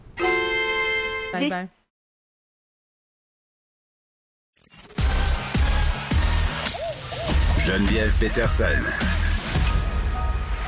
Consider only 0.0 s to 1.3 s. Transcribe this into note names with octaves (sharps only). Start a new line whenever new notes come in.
F4 F#4 A4 C5 F#5 C6